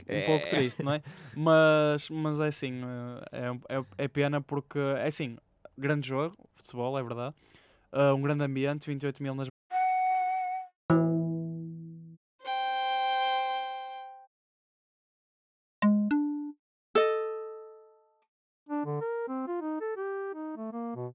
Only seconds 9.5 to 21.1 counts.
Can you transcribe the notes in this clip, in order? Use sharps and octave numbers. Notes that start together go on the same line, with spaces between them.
F#5
E3
C5 G5
G#3
D4
A4 D#5
D4
D3
A#4
C4
F4
D#4
A4
G4
D#4
A3
A#3
B2